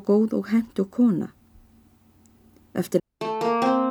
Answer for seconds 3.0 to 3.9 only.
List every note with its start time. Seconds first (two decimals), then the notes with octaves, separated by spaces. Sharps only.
3.21 A3
3.41 A#3
3.62 C4